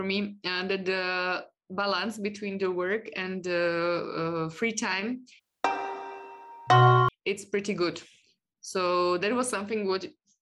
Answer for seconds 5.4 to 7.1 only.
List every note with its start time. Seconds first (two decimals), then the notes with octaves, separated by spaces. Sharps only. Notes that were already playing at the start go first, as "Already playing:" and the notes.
5.64 G4 A#5
6.70 B2 F#4 C6 C#6 F6